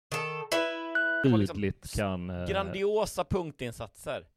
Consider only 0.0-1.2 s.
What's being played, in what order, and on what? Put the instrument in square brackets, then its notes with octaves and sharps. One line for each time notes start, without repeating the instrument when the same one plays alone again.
[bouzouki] D#3 A4
E4 B4 E5
[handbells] F#6